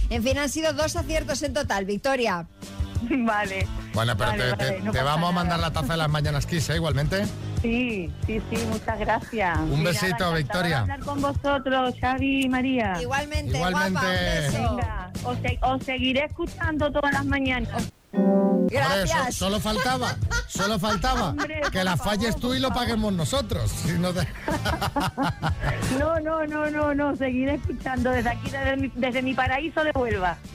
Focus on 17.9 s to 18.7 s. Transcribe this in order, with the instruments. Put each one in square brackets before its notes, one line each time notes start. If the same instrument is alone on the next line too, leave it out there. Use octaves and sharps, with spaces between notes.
[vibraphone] F#3 A3 C4 F#4 C5 [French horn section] G3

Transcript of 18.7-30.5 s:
Gracias. solo faltaba, solo faltaba que la falles tú y lo paguemos nosotros. no, no, no, no, no, seguiré escuchando desde aquí, desde mi, paraíso de Huelva.